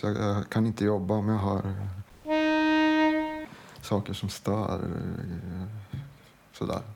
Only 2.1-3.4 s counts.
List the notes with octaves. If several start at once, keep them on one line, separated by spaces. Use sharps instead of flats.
D#4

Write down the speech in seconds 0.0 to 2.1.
Jag, jag kan inte jobba om jag har